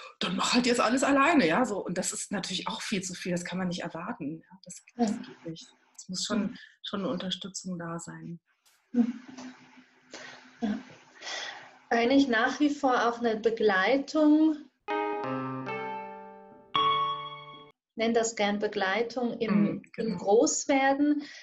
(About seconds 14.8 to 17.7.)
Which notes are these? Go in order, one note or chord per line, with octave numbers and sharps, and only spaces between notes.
D#4 G#4
C3
G3 A4
D3 C#6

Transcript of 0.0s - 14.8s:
dann mach halt jetzt alles alleine, ja, so. Und das ist natürlich auch viel zu viel, das kann man nicht erwarten. Ja? Das, das geht nicht. Es muss schon, schon eine Unterstützung da sein. Ja. Eigentlich nach wie vor auch eine Begleitung,